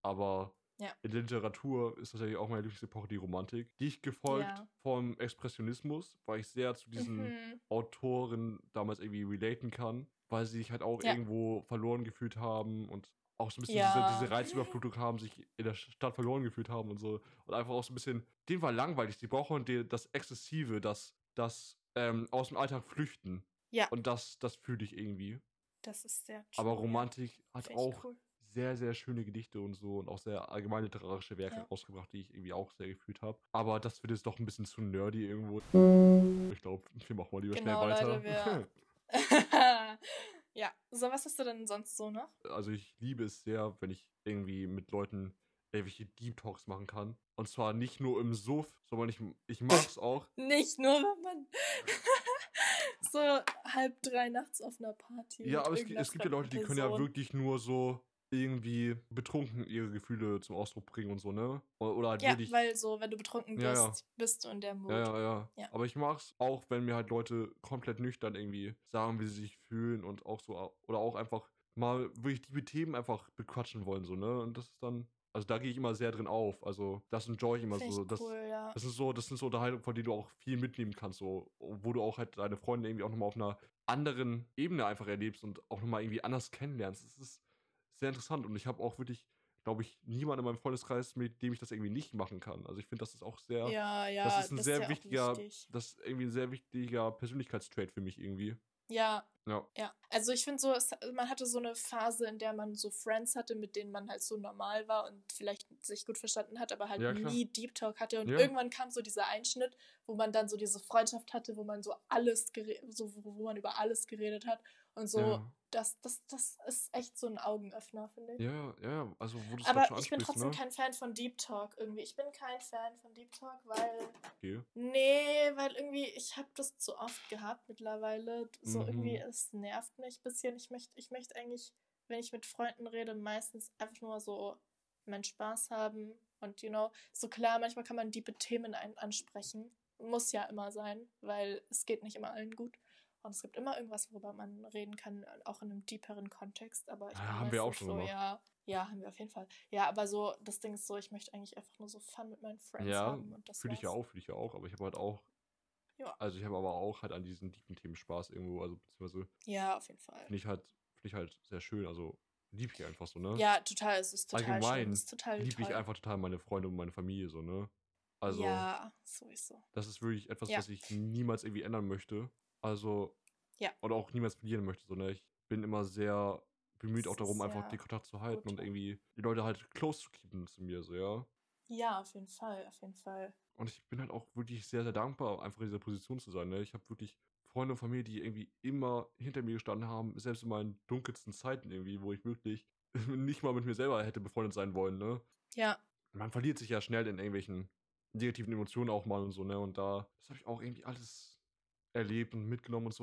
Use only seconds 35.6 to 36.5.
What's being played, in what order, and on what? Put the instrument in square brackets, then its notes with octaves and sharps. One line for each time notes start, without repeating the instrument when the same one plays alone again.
[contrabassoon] F#3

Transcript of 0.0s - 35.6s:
Aber Ja. in der Literatur ist tatsächlich auch meine Lieblingsepoche die Romantik. Dicht gefolgt Ja. vom Expressionismus, weil ich sehr zu diesen Mhm. Autoren damals irgendwie relaten kann, weil sie sich halt auch Ja. irgendwo verloren gefühlt haben und auch so ein bisschen Ja. diese, diese Reizüberflutung haben, sich in der Stadt verloren gefühlt haben und so. Und einfach auch so ein bisschen, denen war langweilig, die brauchen das Exzessive, das, das ähm, aus dem Alltag flüchten. Ja. Und das, das fühle ich irgendwie. Das ist sehr Aber true, Romantik hat Find auch cool. Sehr, sehr schöne Gedichte und so und auch sehr allgemein literarische Werke Ja. rausgebracht, die ich irgendwie auch sehr gefühlt habe. Aber das wird jetzt doch ein bisschen zu nerdy irgendwo.